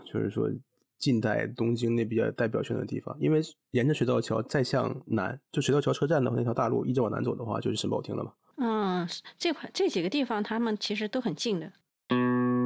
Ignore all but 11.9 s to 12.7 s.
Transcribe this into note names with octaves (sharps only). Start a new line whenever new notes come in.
B2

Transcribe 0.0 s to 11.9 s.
就是说近代东京那比较代表性的地方。因为沿着水道桥再向南，就水道桥车站的话那条大路一直往南走的话，就是神保町了嘛。嗯，这块这几个地方，他们其实都很近的。